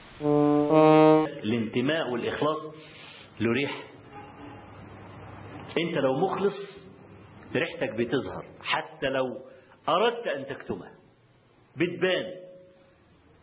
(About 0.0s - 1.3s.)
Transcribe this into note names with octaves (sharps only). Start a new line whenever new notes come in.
D3
D#3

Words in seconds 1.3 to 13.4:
الانتماء والإخلاص له ريح أنت لو مخلص ريحتك بتظهر حتى لو أردت أن تكتمها بتبان.